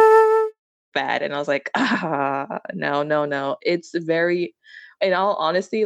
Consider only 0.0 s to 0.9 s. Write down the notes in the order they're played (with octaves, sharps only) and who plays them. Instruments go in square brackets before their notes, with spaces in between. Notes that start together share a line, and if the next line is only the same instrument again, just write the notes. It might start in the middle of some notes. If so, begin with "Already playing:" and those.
Already playing: [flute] A4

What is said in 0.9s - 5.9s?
bad. And I was like, ah, no, no, no. It's very, in all honesty,